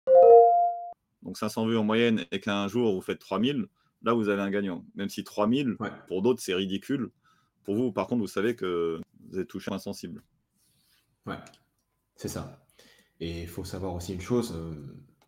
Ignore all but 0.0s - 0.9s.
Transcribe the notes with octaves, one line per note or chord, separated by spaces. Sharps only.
C5
F5
A#4
F5